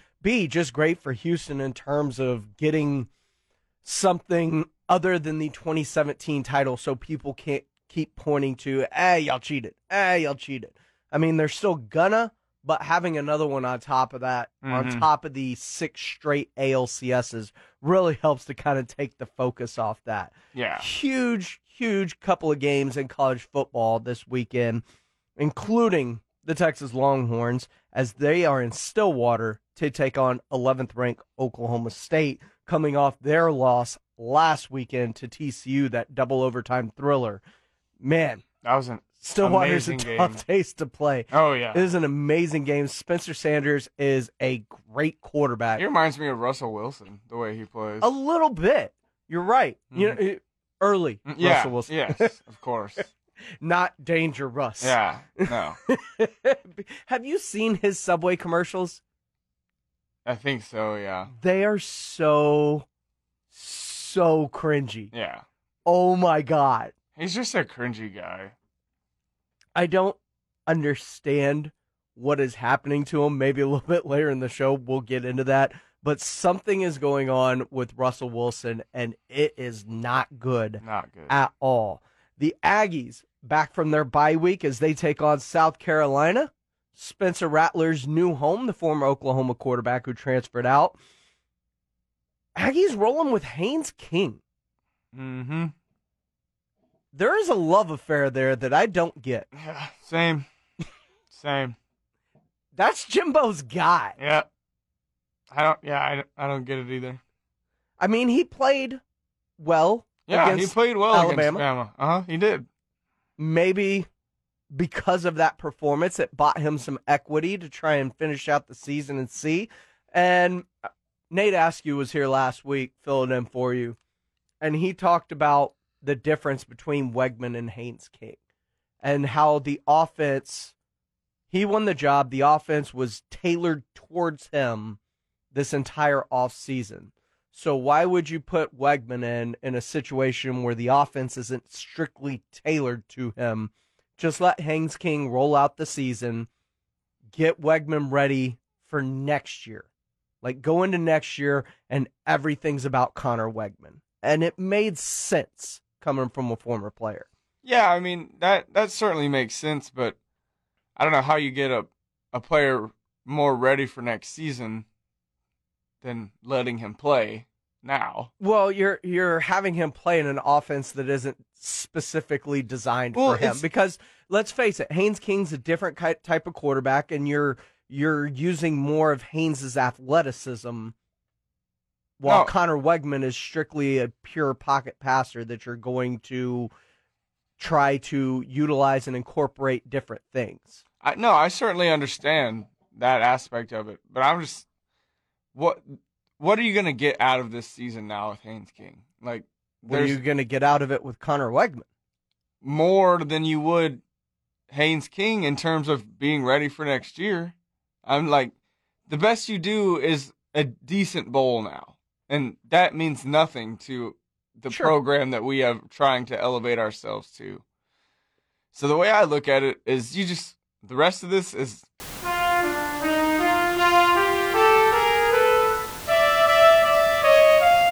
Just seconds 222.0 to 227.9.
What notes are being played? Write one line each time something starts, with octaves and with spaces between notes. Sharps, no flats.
F4
D4
D#4
F4
F4
F4 G4
G4 A4
G#4 A#4
A4 B4
D5 E5
D5 E5
D5 E5
C#5 D#5
F5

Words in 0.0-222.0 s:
B, just great for Houston in terms of getting something other than the 2017 title so people can't keep pointing to, hey, y'all cheated. Hey, y'all cheated. I mean, they're still gonna, but having another one on top of that, on Mhm. top of the six straight ALCSs, really helps to kind of take the focus off that Yeah. huge, huge couple of games in college football this weekend, including the Texas Longhorns, as they are in Stillwater to take on 11th ranked Oklahoma State, coming off their loss last weekend to TCU, that double overtime thriller. Man, That was an Stillwater's a amazing tough game. taste to play. Oh yeah. It is an amazing game. Spencer Sanders is a great quarterback. He reminds me of Russell Wilson, the way he plays. A little bit. You're right. You know, early Mm, yeah. Russell Wilson. Yes, of course. not Danger Russ. Yeah. No. Have you seen his Subway commercials? I think so, yeah. They are so, so cringy. Yeah. Oh my God. He's just a cringy guy. I don't understand what is happening to him. Maybe a little bit later in the show, we'll get into that. But something is going on with Russell Wilson, and it is not good Not good. at all. The Aggies back from their bye week as they take on South Carolina. Spencer Rattler's new home, the former Oklahoma quarterback who transferred out. Aggies rolling with Haynes King. Mm-hmm. There is a love affair there that I don't get. Yeah. Same. Same. That's Jimbo's guy. Yeah. I don't. Yeah, I, don't- I don't get it either. I mean, he played well. Yeah, he played well Alabama. against Bama. Uh huh. He did. Maybe because of that performance, it bought him some equity to try and finish out the season and see. And Nate Askew was here last week, filling in for you, and he talked about the difference between Weigman and Haynes King and how the offense, he won the job. The offense was tailored towards him this entire offseason. So why would you put Weigman in in a situation where the offense isn't strictly tailored to him? Just let Haynes King roll out the season, get Weigman ready for next year. Like go into next year and everything's about Connor Weigman. And it made sense coming from a former player. Yeah, I mean that that certainly makes sense, but I don't know how you get a a player more ready for next season than letting him play now. Well, you're you're having him play in an offense that isn't specifically designed Well, for him because let's face it, Haynes King's a different type of quarterback, and you're you're using more of Haynes's athleticism, while No. Connor Weigman is strictly a pure pocket passer that you're going to try to utilize and incorporate different things. I no, I certainly understand that aspect of it, but I'm just what what are you gonna get out of this season now with Haynes King? Like What are you going to get out of it with Connor Weigman? more than you would Haynes King in terms of being ready for next year. I'm like the best you do is a decent bowl now. And that means nothing to the Sure. program that we are trying to elevate ourselves to. So the way I look at it is you just the rest of this is